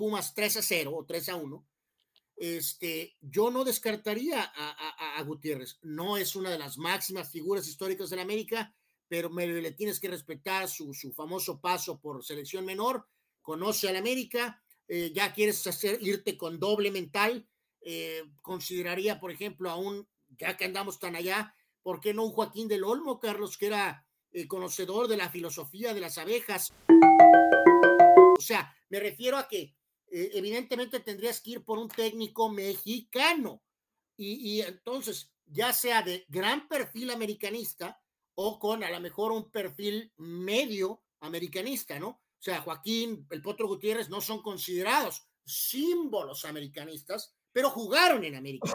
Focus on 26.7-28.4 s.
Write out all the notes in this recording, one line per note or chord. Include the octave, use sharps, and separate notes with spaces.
E4
G5
F5
C#5
C#5
F4
C#5
F5
F#4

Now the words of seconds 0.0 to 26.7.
Pumas 3 a 0 o 3 a 1. Este, yo no descartaría a, a- a Gutiérrez. No es una de las máximas figuras históricas de la América, pero me, le tienes que respetar su, su famoso paso por selección menor. Conoce al América, eh, ya quieres hacer, irte con doble mental. eh, consideraría, por ejemplo, a un, ya que andamos tan allá, ¿por qué no un Joaquín del Olmo, Carlos, que era eh, conocedor de la filosofía de las abejas?